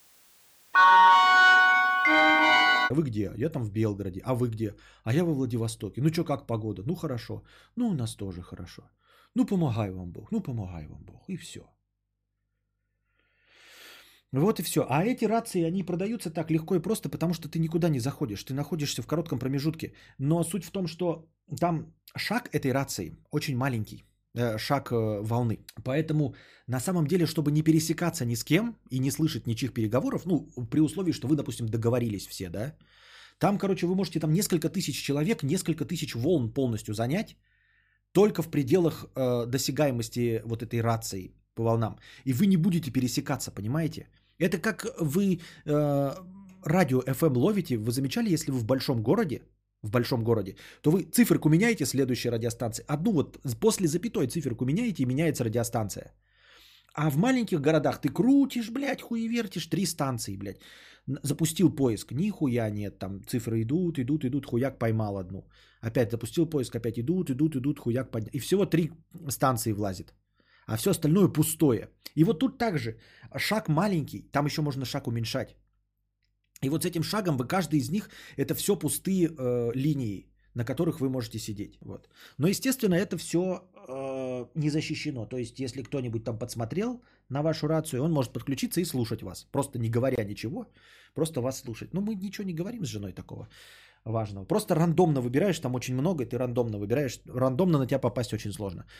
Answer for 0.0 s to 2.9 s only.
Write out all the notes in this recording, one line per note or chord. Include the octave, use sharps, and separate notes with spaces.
A#5 C#6 F#6
F#5
D#4 G5 C7
F#5 B5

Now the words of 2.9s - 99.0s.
А вы где? Я там в Белгороде. А вы где? А я во Владивостоке. Ну что, как погода? Ну хорошо. Ну у нас тоже хорошо. Ну помогай вам Бог. Ну помогай вам Бог. И все. Вот и все. А эти рации, они продаются так легко и просто, потому что ты никуда не заходишь. Ты находишься в коротком промежутке. Но суть в том, что там шаг этой рации очень маленький. э, Шаг э, волны. Поэтому на самом деле, чтобы не пересекаться ни с кем и не слышать ничьих переговоров, ну, при условии, что вы, допустим, договорились все, да, там, короче, вы можете там несколько тысяч человек, несколько тысяч волн полностью занять, только в пределах э, досягаемости вот этой рации по волнам. И вы не будете пересекаться, понимаете? Это как вы э, радио FM ловите. Вы замечали, если вы в большом городе, в большом городе, то вы циферку меняете следующей радиостанции. Одну вот после запятой циферку меняете и меняется радиостанция. А в маленьких городах ты крутишь, блядь, хуевертишь, три станции, блядь. Запустил поиск, нихуя нет, там цифры идут, идут, идут, хуяк поймал одну. Опять запустил поиск, опять идут, идут, идут, хуяк поднял. И всего три станции влазит. А все остальное пустое. И вот тут также шаг маленький, там еще можно шаг уменьшать. И вот с этим шагом вы каждый из них это все пустые э, линии, на которых вы можете сидеть. Вот. Но естественно это все э, не защищено. То есть если кто-нибудь там подсмотрел на вашу рацию, он может подключиться и слушать вас, просто не говоря ничего, просто вас слушать. Но мы ничего не говорим с женой такого важного. Просто рандомно выбираешь, там очень много, и ты рандомно выбираешь. Рандомно на тебя попасть очень сложно.